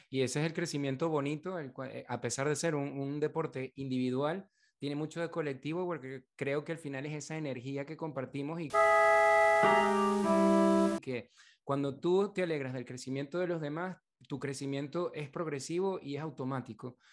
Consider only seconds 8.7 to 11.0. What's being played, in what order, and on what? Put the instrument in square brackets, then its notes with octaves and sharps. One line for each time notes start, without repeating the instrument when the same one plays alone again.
[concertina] G#4 E5
[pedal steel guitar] G#3 G4 A#5
[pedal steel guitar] G3 [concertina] E4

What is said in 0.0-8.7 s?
Y ese es el crecimiento bonito, el eh, a pesar de ser un, un deporte individual, tiene mucho de colectivo porque creo que al final es esa energía que compartimos y